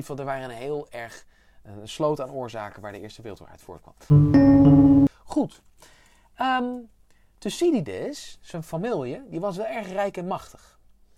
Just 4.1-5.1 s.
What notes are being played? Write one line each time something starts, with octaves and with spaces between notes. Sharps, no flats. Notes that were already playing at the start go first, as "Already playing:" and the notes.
Already playing: D3
C#4
D3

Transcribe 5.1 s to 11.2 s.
Goed. Ehm Thucydides, zijn familie, die was wel erg rijk en machtig.